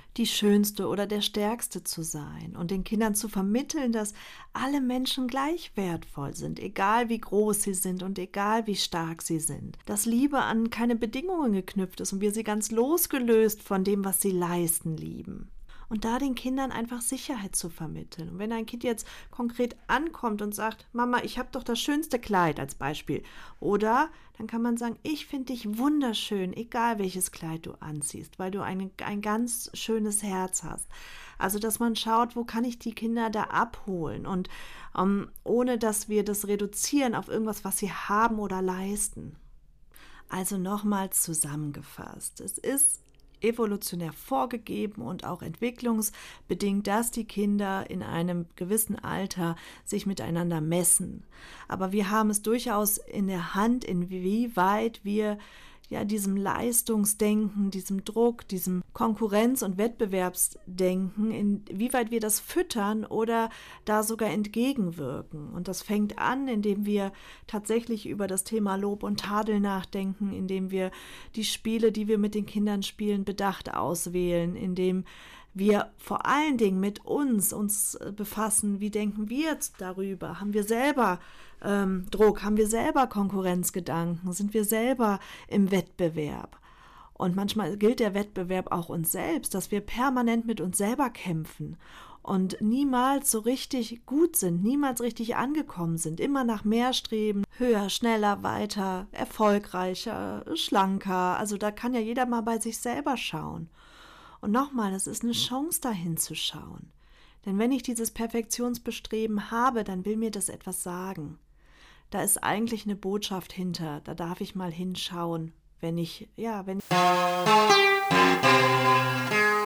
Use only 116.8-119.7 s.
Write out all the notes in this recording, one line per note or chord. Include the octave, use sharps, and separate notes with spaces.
F3
G#3
G4
F2
B2
G#3